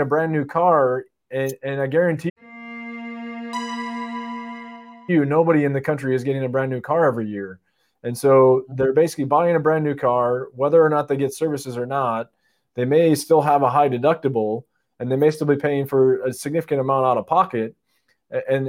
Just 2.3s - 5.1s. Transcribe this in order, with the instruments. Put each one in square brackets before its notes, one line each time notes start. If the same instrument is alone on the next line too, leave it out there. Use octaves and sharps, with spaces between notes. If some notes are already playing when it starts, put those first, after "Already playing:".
[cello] A#3
[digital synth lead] B5